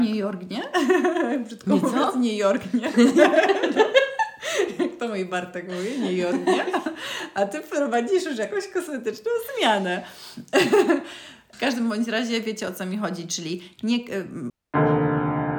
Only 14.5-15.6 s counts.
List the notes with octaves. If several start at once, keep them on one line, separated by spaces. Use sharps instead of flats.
F1 D#2 D3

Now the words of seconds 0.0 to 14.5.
nie jorgnie. Brzydko nie mówiąc, nie jorgnie. Jak to mój Bartek mówi, nie jorgnie. A ty wprowadzisz już jakąś kosmetyczną zmianę. W każdym bądź razie wiecie o co mi chodzi, czyli nie, y,